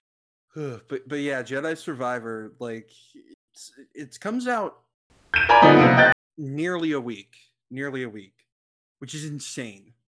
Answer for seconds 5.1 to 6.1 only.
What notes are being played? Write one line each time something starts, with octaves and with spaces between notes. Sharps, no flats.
G6 D#7
A#4 D5 G#5 A#5 B5
D3 F3 B3 D#4
C3 A#3 B3
D#5 G5 F#6 G6 A6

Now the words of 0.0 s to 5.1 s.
Ugh, but but yeah, Jedi Survivor like it comes out